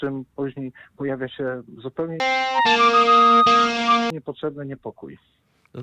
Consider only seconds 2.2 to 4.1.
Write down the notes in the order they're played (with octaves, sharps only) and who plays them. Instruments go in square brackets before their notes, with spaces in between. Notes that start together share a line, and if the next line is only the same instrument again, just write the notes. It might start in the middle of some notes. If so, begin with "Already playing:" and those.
Already playing: [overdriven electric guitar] C4
[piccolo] A#5
[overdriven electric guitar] A#3 [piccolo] A5
[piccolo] D6
D#6
D#6
[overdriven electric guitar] A#3
[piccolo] D6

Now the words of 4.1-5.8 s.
niepotrzebny niepokój. No